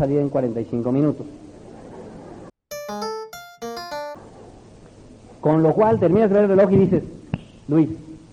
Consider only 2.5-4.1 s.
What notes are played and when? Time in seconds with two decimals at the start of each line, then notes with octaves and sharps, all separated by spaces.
2.71 D5
2.89 G#3
3.02 A4
3.33 F5
3.62 A#3
3.77 F4
3.92 D4